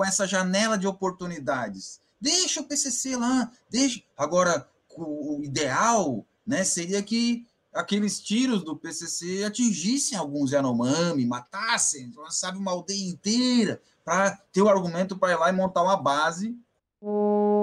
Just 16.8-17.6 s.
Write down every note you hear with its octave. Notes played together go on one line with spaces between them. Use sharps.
G#3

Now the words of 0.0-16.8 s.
essa janela de oportunidades? Deixa o PCC lá, deixa. Agora, o ideal né, seria que aqueles tiros do PCC atingissem alguns Yanomami, matassem, sabe, uma aldeia inteira, para ter o argumento para ir lá e montar uma base,